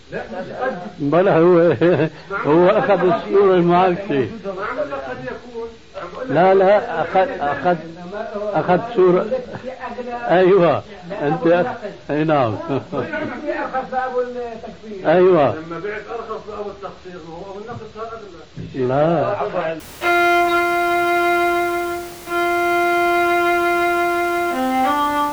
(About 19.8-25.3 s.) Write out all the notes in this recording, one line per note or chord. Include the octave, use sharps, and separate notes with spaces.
F4
F4
F4
C4
D4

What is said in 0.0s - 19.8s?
لا بلا هو هو ما عم لك قد يكون لا لا أخذ أخذ أخذ صورة أيوة أنت أي نعم. أرخص أيوة. لما بعت ارخص ابو التخصيص وهو لا.